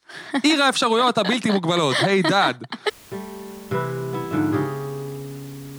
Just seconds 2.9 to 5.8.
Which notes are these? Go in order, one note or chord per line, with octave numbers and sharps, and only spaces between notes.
G3 A3
C3 E3 E4 B4
B3 E4
G#2 D3 F3 E5
C#3 G4 G#4